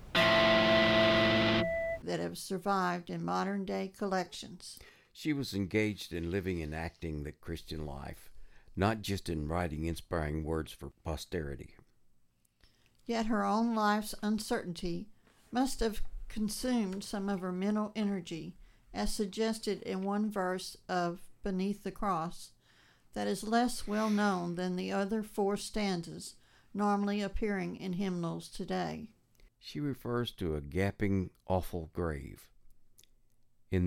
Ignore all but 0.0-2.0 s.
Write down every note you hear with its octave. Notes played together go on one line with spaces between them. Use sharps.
A2 F3 E5